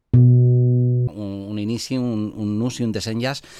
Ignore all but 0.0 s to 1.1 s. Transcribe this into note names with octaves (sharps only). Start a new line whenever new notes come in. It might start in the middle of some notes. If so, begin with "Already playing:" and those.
B2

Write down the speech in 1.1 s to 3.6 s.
un, un inici, un, un nus i un desenllaç,